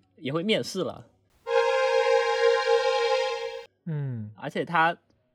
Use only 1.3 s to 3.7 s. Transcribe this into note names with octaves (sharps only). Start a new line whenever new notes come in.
A#4 C5 G#5